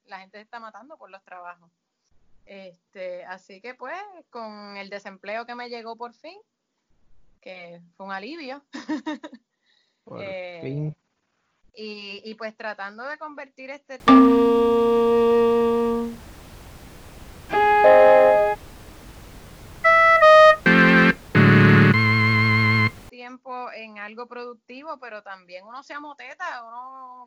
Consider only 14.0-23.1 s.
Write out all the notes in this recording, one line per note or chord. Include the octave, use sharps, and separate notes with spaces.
A#3 C4 D6
G#4
C4 D#5
E5
D#5
F3 A3 C4 G4
A2 D3 F#3 G#3
A2 C6